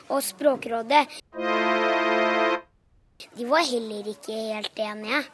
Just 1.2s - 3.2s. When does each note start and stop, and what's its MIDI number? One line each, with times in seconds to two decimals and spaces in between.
1.35 2.54 57
1.35 2.54 64
1.35 2.54 65
1.35 2.54 72
1.35 2.54 75